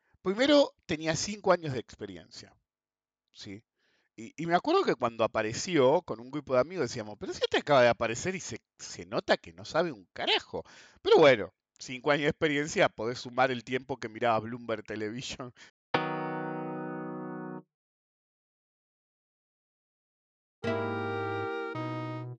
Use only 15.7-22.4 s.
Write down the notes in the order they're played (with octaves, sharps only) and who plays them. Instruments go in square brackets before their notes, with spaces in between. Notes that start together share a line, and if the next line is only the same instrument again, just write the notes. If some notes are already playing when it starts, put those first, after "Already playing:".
[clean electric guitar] D#3 F#3 B3
[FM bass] G#2 [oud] A#3 E4 [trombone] G4 [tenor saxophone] A#4
[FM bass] B2 [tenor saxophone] D#4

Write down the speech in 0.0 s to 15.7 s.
primero tenía cinco años de experiencia. ¿sí? Y, me acuerdo que cuando apareció con un grupo de amigos decíamos, pero si te acaba de aparecer y se, se nota que no sabe un carajo. Pero bueno, cinco años de experiencia, podés sumar el tiempo que miraba Bloomberg Television